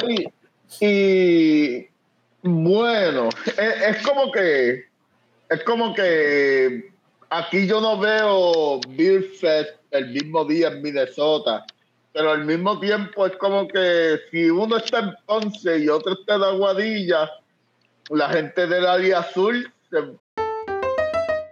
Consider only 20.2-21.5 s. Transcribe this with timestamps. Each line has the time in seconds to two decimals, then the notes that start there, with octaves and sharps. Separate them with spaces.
20.38 A4
20.68 G4
20.83 C5
20.98 D#5
21.14 E5
21.29 D#5